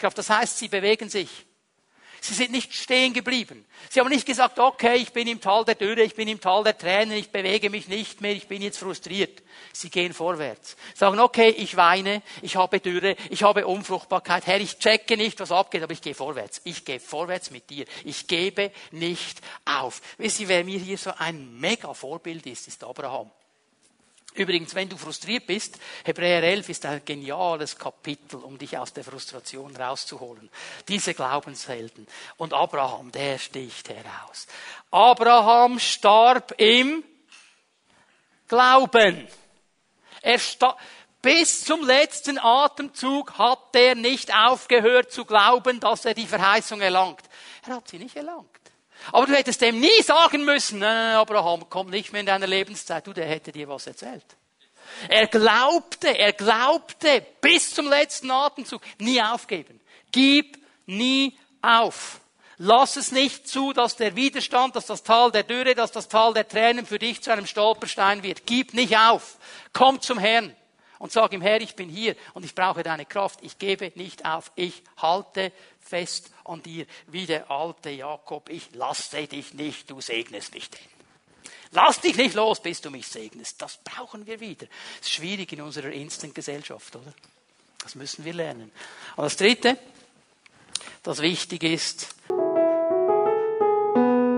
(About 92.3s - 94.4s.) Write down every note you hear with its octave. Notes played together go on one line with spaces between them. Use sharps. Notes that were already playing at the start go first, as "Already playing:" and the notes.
Already playing: F#4 G#4 A4
E4
E4
F#4
G#4
A4
G#4
B3